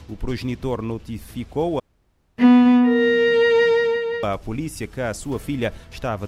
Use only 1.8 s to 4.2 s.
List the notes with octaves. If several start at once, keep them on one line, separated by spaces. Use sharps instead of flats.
B3
A#4